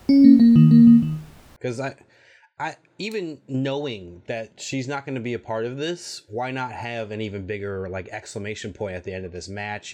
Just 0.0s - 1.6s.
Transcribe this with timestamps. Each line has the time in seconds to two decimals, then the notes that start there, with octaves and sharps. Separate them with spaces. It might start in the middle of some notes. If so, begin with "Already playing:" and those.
0.09 C#4
0.24 A#3
0.40 A#3
0.56 D#3
0.71 A#3
0.87 D#3
1.02 D#3